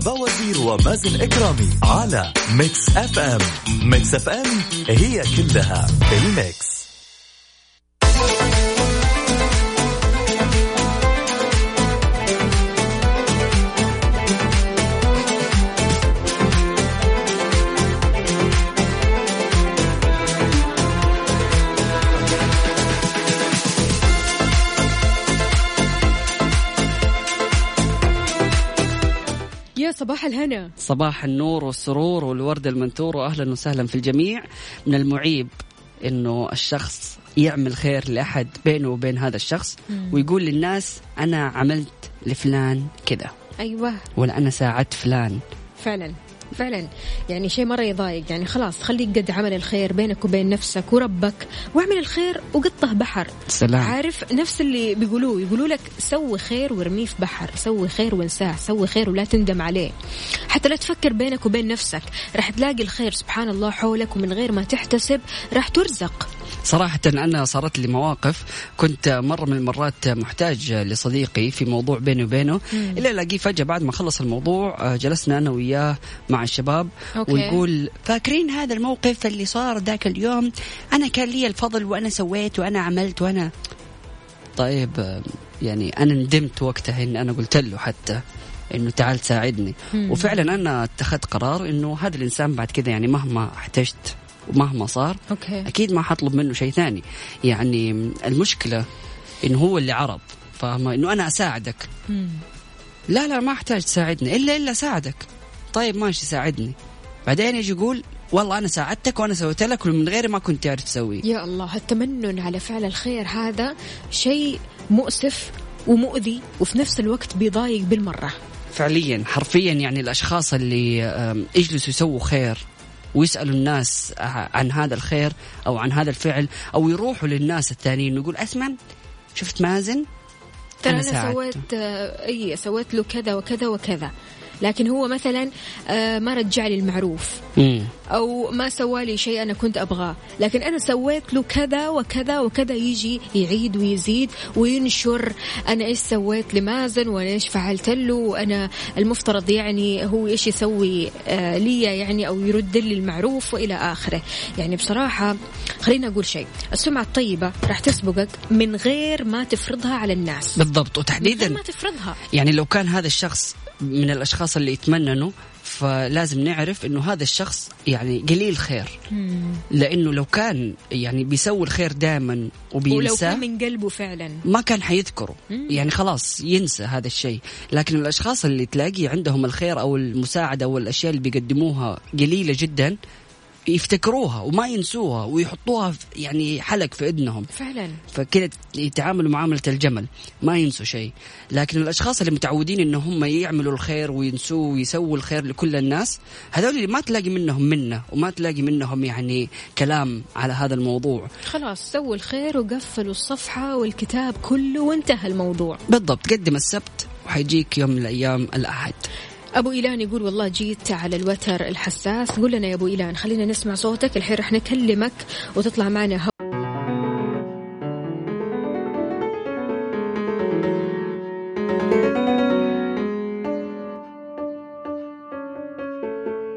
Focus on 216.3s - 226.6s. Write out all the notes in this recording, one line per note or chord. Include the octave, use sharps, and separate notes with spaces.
F#3
B2
B2
C#3
B3
A3
G#3
F#3
D3
E3
G#3
A3
B3
D4
F#4
A4
D4
E4
F#4
A4
G#4
C#4
B3
A3
G#3
G#3
A3
F#3
E3
F#3
G#3
F#3
G#3
A3
C#4
B3
B3
C#4
F#3
G#3
D4
D4
D4
C#4
D4
C#4
A3
A3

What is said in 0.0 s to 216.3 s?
بوازير ومازن إكرامي على Mix FM ميكس اف ام هي كلها الميكس. صباح الهنا. صباح النور والسرور والورد المنثور واهلا وسهلا في الجميع. من المعيب إنه الشخص يعمل خير لأحد بينه وبين هذا الشخص ويقول للناس أنا عملت لفلان كذا. أيوه. ولا أنا ساعدت فلان. فعلا. فعلا. يعني شيء مرة يضايق. يعني خلاص خليك قد عمل الخير بينك وبين نفسك وربك واعمل الخير وقطه بحر. سلام. عارف نفس اللي بيقولوه يقولوا لك سوي خير وارميه في بحر سوي خير وانساه سوي خير ولا تندم عليه. حتى لا تفكر بينك وبين نفسك راح تلاقي الخير سبحان الله حولك ومن غير ما تحتسب راح ترزق. صراحة أنا صارت لي مواقف. كنت مرة من المرات محتاج لصديقي في موضوع بيني وبينه. إلا ألاقيه فجأة بعد ما خلص الموضوع آه، جلسنا أنا وياه مع الشباب أوكي. ويقول فاكرين هذا الموقف اللي صار ذاك اليوم؟ أنا كان لي الفضل وأنا سويت وأنا عملت وأنا طيب آه، يعني أنا ندمت وقتها إن أنا قلت له حتى إنه تعال ساعدني. وفعلا أنا اتخذت قرار إنه هذا الإنسان بعد كذا يعني مهما احتجت ومهما صار أوكي. أكيد ما حطلب منه شيء ثاني. يعني المشكلة إنه هو اللي عرض فاهمه إنه أنا أساعدك. لا لا ما أحتاج تساعدني. إلا إلا اساعدك طيب ماشي ساعدني. بعدين يجي يقول والله أنا ساعدتك وأنا سويت لك ومن غيري ما كنت تعرف تسويه. يا الله التمنن على فعل الخير هذا شيء مؤسف ومؤذي وفي نفس الوقت بيضايق بالمرة. فعليا حرفيا يعني الأشخاص اللي يجلسوا يسووا خير. ويسألوا الناس عن هذا الخير أو عن هذا الفعل أو يروحوا للناس الثانيين ويقول اسمع شفت مازن ترى أنا أنا, ساعدته. سويت اي سويت له كذا وكذا وكذا لكن هو مثلا آه، ما رجع لي المعروف. أو ما سوى لي شيء أنا كنت أبغاه. لكن أنا سويت له كذا وكذا وكذا يجي يعيد ويزيد وينشر. أنا إيش سويت لمازن وأنا إيش فعلت له؟ وأنا المفترض يعني هو إيش يسوي آه لي يعني أو يرد لي المعروف وإلى آخره. يعني بصراحة خليني أقول شيء. السمعة الطيبة راح تسبقك من غير ما تفرضها على الناس. بالضبط من غير وتحديدا ما تفرضها. يعني لو كان هذا الشخص من الأشخاص اللي يتمننوا فلازم نعرف إنه هذا الشخص يعني قليل خير. لأنه لو كان يعني بيسوي الخير دائما ولو وبينساه كان من قلبه فعلا. ما كان حيذكره. يعني خلاص ينسى هذا الشيء. لكن الأشخاص اللي تلاقي عندهم الخير أو المساعدة أو الاشياء اللي بيقدموها قليلة جدا يفتكروها وما ينسوها ويحطوها يعني حلق في إذنهم. فعلا. فكذا يتعاملوا معاملة الجمل ما ينسوا شيء. لكن الأشخاص اللي متعودين إن هم يعملوا الخير وينسوه ويسووا الخير لكل الناس هذول اللي ما تلاقي منهم منة وما تلاقي منهم يعني كلام على هذا الموضوع. خلاص سووا الخير وقفلوا الصفحة والكتاب كله وانتهى الموضوع. بالضبط قدم السبت وحيجيك يوم من الأيام الأحد. أبو إيلان يقول والله جيت على الوتر الحساس. قول لنا يا أبو إيلان خلينا نسمع صوتك. الحين رح نكلمك وتطلع معنا